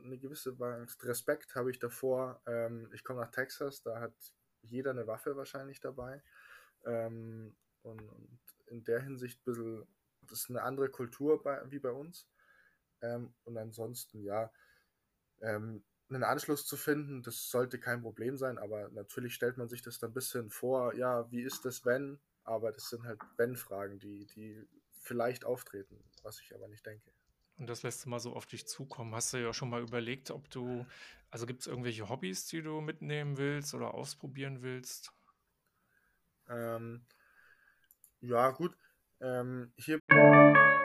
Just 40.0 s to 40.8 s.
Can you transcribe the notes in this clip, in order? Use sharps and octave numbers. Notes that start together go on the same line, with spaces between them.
D3 A3 D4 C#5
D5
C#5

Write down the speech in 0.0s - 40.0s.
eine gewisse Angst, Respekt habe ich davor. Ähm, ich komme nach Texas, da hat jeder eine Waffe wahrscheinlich dabei. Ähm, und, und, in der Hinsicht ein bisschen, das ist eine andere Kultur bei, wie bei uns. Ähm, und ansonsten, ja, ähm, einen Anschluss zu finden, das sollte kein Problem sein, aber natürlich stellt man sich das dann ein bisschen vor, ja, wie ist das, wenn? Aber das sind halt Wenn-Fragen, die, die vielleicht auftreten, was ich aber nicht denke. Und das lässt du mal so auf dich zukommen. Hast du ja schon mal überlegt, ob du, also gibt es irgendwelche Hobbys, die du mitnehmen willst oder ausprobieren willst? Ähm, ja, gut. Ähm, hier